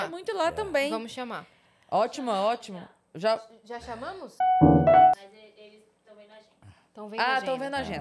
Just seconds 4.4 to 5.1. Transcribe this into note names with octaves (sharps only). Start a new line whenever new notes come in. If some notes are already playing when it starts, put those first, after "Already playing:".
Already playing: F#5
E2 D3 A#3 C#4
E5
F#5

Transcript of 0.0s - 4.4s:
quer muito ir lá também. Vamos chamar. Ótimo, ótimo. Já... Já chamamos?